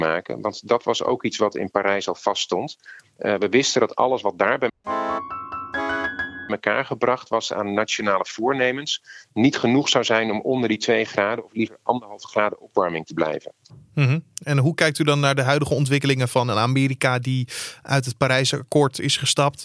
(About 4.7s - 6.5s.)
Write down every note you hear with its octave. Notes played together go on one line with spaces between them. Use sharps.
G#3 C4 E4 A4 C6
C#6
E6
E6
C#4 E4 G#4 C#5 G#6
F#6
G#6
G#6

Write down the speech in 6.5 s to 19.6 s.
elkaar gebracht was aan nationale voornemens niet genoeg zou zijn om onder die 2 graden of liever anderhalf graden opwarming te blijven. Mm -hmm. En hoe kijkt u dan naar de huidige ontwikkelingen van een Amerika die uit het Parijse akkoord is gestapt?